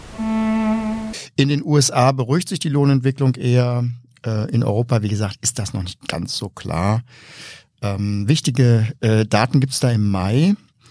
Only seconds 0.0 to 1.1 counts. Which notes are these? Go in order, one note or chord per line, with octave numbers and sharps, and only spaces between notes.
A3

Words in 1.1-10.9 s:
In den USA beruhigt sich die Lohnentwicklung eher. Äh, in Europa, wie gesagt, ist das noch nicht ganz so klar. Ähm, wichtige äh, Daten gibt's da im Mai.